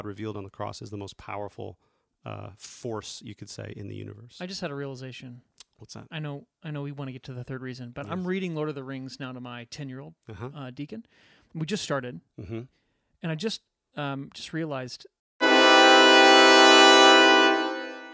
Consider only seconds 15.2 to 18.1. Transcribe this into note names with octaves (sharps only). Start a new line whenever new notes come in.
C4 D#4 E4 G4 A4 B4